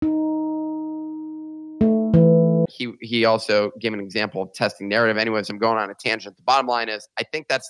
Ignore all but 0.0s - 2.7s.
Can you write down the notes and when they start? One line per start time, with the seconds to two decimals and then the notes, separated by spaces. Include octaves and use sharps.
0.02 D#4
1.81 A3
2.14 E3